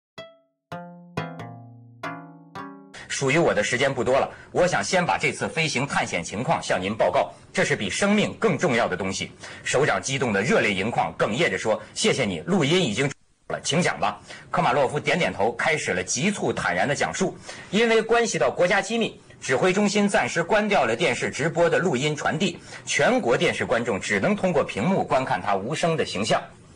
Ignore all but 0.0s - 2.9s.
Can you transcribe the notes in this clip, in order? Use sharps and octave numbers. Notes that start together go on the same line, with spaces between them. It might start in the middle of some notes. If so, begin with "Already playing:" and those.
E5
F3
E3 B3 C4 F4 D#5 E5
A#2
E3 C#4 D4 E4 F4
G3 C#4